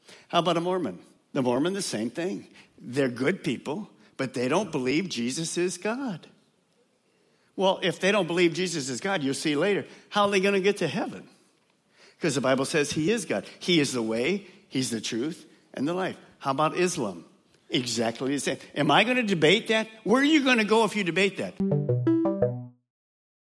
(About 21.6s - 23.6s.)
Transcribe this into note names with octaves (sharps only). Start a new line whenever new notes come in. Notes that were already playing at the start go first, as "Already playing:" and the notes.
Already playing: G3
D3
B2
E4
G3
B2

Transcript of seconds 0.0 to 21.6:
How about a Mormon? The Mormon, the same thing. They're good people, but they don't believe Jesus is God. Well, if they don't believe Jesus is God, you'll see later, how are they going to get to heaven? Because the Bible says He is God. He is the way, He's the truth, and the life. How about Islam? Exactly the same. Am I going to debate that? Where are you going to go if you debate that?